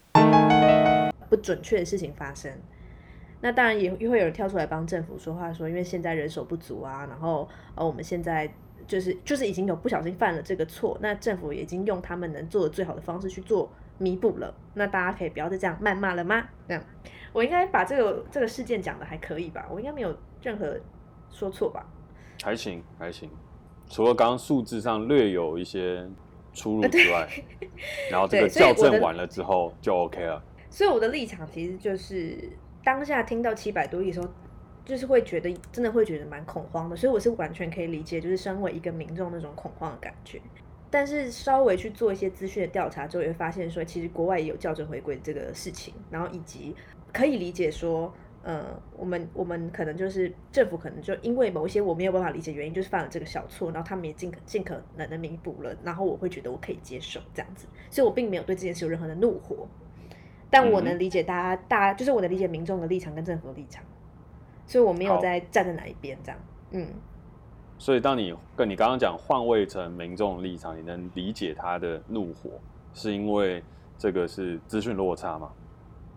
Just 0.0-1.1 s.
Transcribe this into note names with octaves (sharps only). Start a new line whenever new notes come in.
D#3 A3 A5
G#5
F#5
D#5
E5
F#5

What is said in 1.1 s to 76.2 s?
不准确的事情发生？那当然也也会有人跳出来帮政府说话，说因为现在人手不足啊，然后呃我们现在就是就是已经有不小心犯了这个错，那政府已经用他们能做的最好的方式去做弥补了。那大家可以不要再这样谩骂了吗？这样我应该把这个这个事件讲的还可以吧？我应该没有任何说错吧？还行还行，除了刚刚数字上略有一些出入之外，然后这个校正完了之后就 OK 了。所以我的立场其实就是。当下听到七百多亿的时候，就是会觉得真的会觉得蛮恐慌的，所以我是完全可以理解，就是身为一个民众那种恐慌的感觉。但是稍微去做一些资讯的调查之后，也会发现说，其实国外也有校正回归这个事情，然后以及可以理解说，呃，我们我们可能就是政府可能就因为某一些我没有办法理解原因，就是犯了这个小错，然后他们也尽可尽可能的弥补了，然后我会觉得我可以接受这样子，所以我并没有对这件事有任何的怒火。但我能理解大家，大家就是我能理解民众的立场跟政府的立场，所以我没有在站在哪一边这样。嗯，所以当你跟你刚刚讲换位成民众立场，你能理解他的怒火，是因为这个是资讯落差吗？